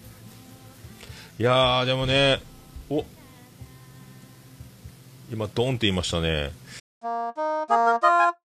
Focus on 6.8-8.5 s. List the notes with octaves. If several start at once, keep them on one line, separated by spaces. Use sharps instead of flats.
A#3
D#4
A#3 G#4
A#4
F4 D#5
G#5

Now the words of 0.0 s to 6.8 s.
いやー、でもね、お。今、ドンって言いましたね。